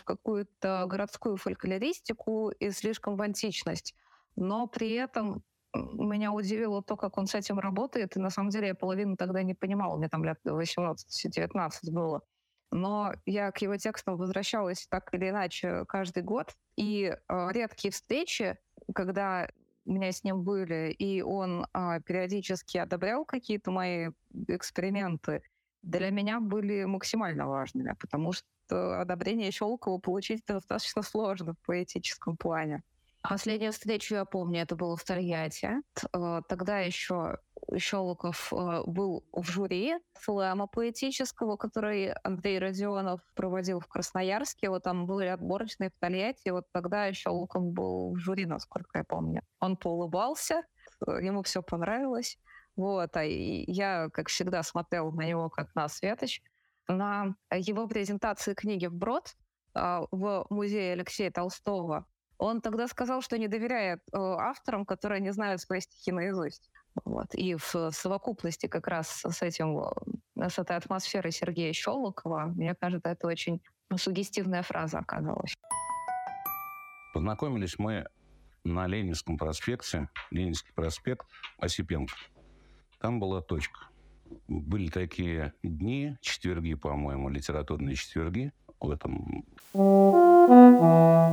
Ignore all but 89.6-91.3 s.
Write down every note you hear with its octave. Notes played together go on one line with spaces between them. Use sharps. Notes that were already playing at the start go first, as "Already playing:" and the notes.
G3
F4
B3
E3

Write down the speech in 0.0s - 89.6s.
в какую-то городскую фольклористику и слишком в античность. Но при этом меня удивило то, как он с этим работает. И на самом деле я половину тогда не понимала. Мне там лет 18-19 было. Но я к его текстам возвращалась так или иначе каждый год. И э, редкие встречи, когда у меня с ним были, и он э, периодически одобрял какие-то мои эксперименты, для меня были максимально важными, потому что одобрение Щелкова получить достаточно сложно в поэтическом плане. Последнюю встречу я помню, это было в Тольятти. Э, тогда еще Щелоков э, был в жюри слэма поэтического, который Андрей Родионов проводил в Красноярске. Вот там были отборочные в Тольятти. Вот тогда Щелоков был в жюри, насколько я помню. Он поулыбался, ему все понравилось. Вот, а я, как всегда, смотрел на него как на Светоч. На его презентации книги в Брод а, в музее Алексея Толстого он тогда сказал, что не доверяет э, авторам, которые не знают свои стихи наизусть. Вот. И в совокупности как раз с этим, э, с этой атмосферой Сергея Щелокова, мне кажется, это очень сугестивная фраза оказалась. Познакомились мы на Ленинском проспекте, Ленинский проспект, Осипенко. Там была точка. Были такие дни, четверги, по-моему, литературные четверги в этом